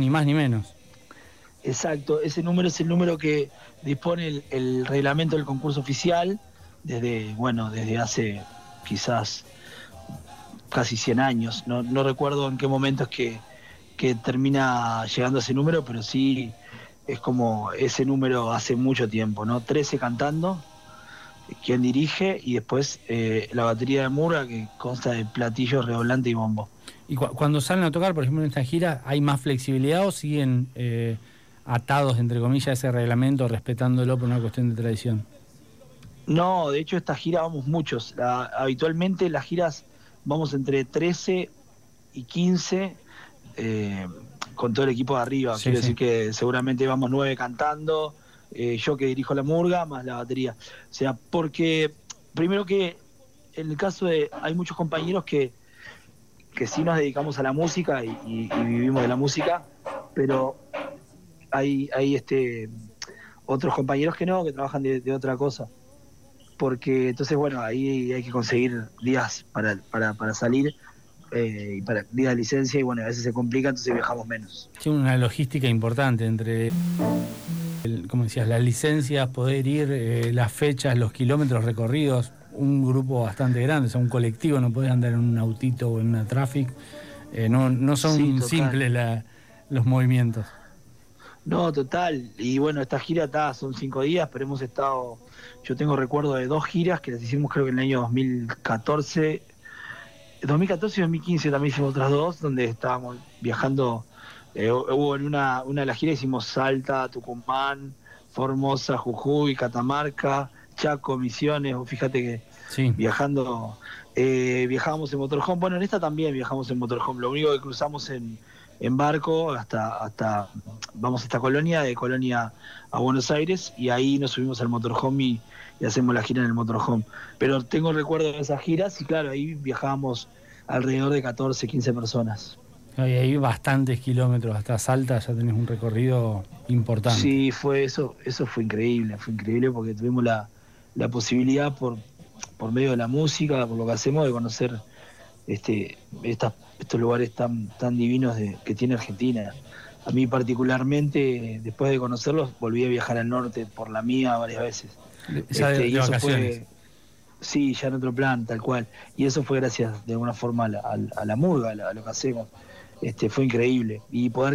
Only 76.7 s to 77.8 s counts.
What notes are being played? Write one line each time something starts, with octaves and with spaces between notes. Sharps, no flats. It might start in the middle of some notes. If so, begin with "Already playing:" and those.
Already playing: F3
A#2 A3 D4
E3